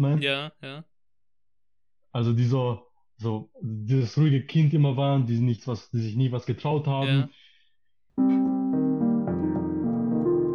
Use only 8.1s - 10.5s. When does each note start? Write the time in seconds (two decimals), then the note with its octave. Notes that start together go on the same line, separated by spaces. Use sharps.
8.17 G3 C4
8.45 G3
8.73 D#3
9.00 G3 A#3
9.28 F2
9.42 D#4
9.56 F2
9.63 D#4
9.83 F1 A#3
10.11 D#3
10.25 F4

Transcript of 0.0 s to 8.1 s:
meine. Ja, ja. Also die so, so dieses ruhige Kind immer waren, die nichts was, die sich nie was getraut haben. Ja.